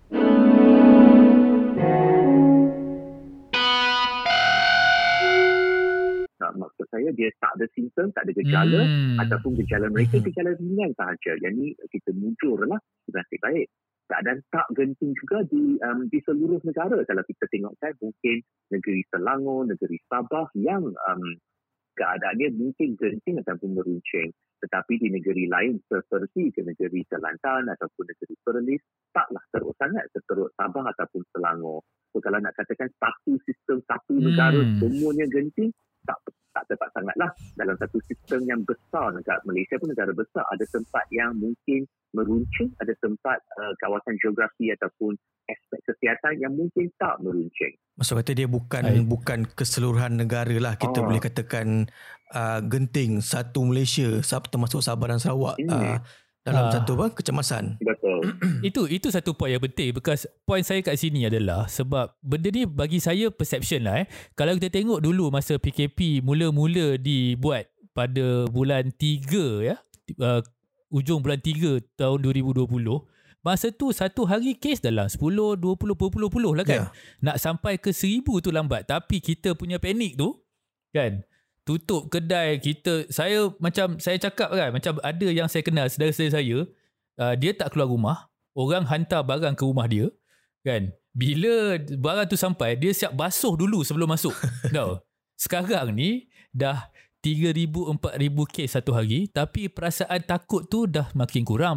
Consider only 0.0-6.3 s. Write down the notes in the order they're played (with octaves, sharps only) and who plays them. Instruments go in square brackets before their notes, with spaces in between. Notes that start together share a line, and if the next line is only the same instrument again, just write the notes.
[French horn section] G#3 C#4 D#4 [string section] A3 B3
[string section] D#3 [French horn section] F3 F#4
[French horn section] C#4
[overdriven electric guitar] B3 B4
F5 F#5
[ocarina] F#4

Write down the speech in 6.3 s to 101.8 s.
Uh, maksud saya dia tak ada simptom, tak ada gejala Hmm. ataupun gejala mereka Hmm. gejala ringan sahaja. Yang ni kita mujur lah nasib baik. Keadaan tak genting juga di um, di seluruh negara. Kalau kita tengok kan mungkin negeri Selangor, negeri Sabah yang um, keadaannya mungkin genting ataupun meruncing. Tetapi di negeri lain seperti ke negeri Kelantan ataupun negeri Perlis taklah teruk sangat seteruk Sabah ataupun Selangor. So kalau nak katakan satu sistem satu Hmm. negara semuanya genting tak tak tepat sangatlah dalam satu sistem yang besar negara Malaysia pun negara besar ada tempat yang mungkin meruncing ada tempat uh, kawasan geografi ataupun aspek kesihatan yang mungkin tak meruncing Maksud kata dia bukan Baik. bukan keseluruhan negara lah kita Ah. boleh katakan uh, genting satu Malaysia termasuk Sabah dan Sarawak Hmm. uh, dalam Ah. satu apa kecemasan. betul Itu itu satu point yang penting because point saya kat sini adalah sebab benda ni bagi saya perception lah eh. Kalau kita tengok dulu masa PKP mula-mula dibuat pada bulan 3 ya, uh, ujung bulan 3 tahun 2020, masa tu satu hari kes dalam 10, 20, puluh-puluh lah kan. Ya. Nak sampai ke 1000 tu lambat tapi kita punya panik tu kan tutup kedai kita saya macam saya cakap kan macam ada yang saya kenal saudara-saudara saya uh, dia tak keluar rumah orang hantar barang ke rumah dia kan bila barang tu sampai dia siap basuh dulu sebelum masuk tahu sekarang ni dah 3000 4000 kes satu hari tapi perasaan takut tu dah makin kurang